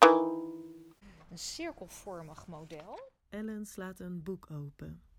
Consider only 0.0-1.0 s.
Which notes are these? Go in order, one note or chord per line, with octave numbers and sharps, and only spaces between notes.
D#3 E3